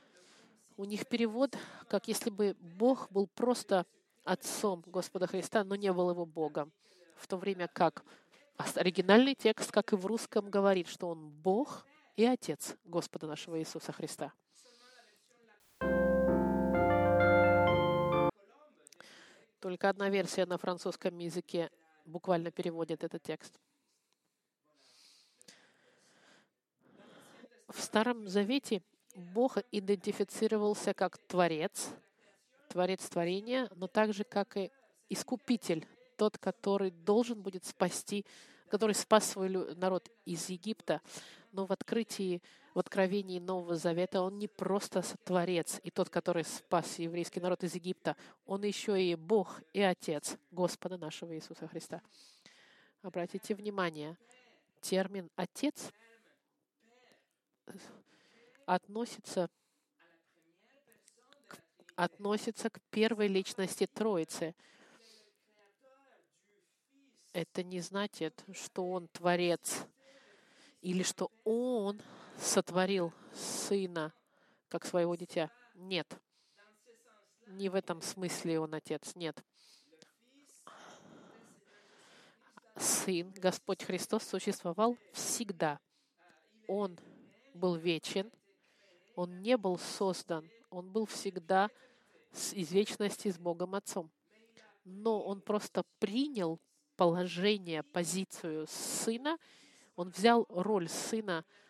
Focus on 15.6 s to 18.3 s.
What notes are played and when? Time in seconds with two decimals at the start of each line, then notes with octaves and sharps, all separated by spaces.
15.81 C2 C3 F3 C5
16.28 C2 C3 F3
16.74 G2 F3 F5
16.90 D5
17.05 C5
17.20 G2 F3 F5
17.44 A5
17.67 D2 D3 F3 C6
18.12 D3 F3 D6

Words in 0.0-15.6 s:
У них перевод, как если бы Бог был просто отцом Господа Христа, но не был его Богом. В то время как оригинальный текст, как и в русском, говорит, что он Бог и Отец Господа нашего Иисуса Христа.